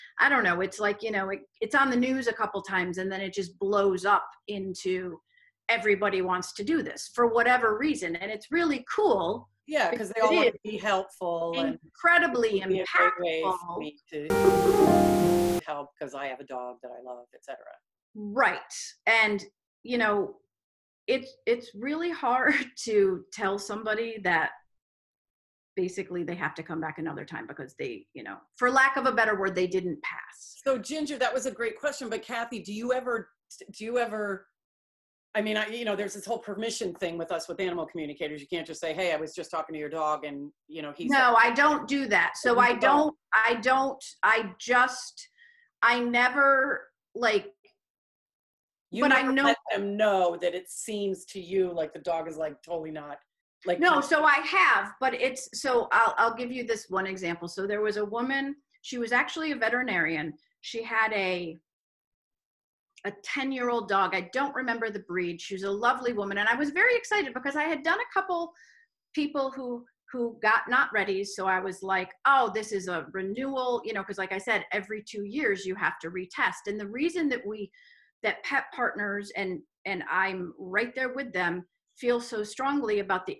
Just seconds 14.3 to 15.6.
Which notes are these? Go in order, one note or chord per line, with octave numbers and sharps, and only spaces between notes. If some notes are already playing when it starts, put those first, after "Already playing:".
Already playing: G2 G4 A#4
G4 A#4
F3
G4
G#4
D#4 G4
G2 F4 G#4
F3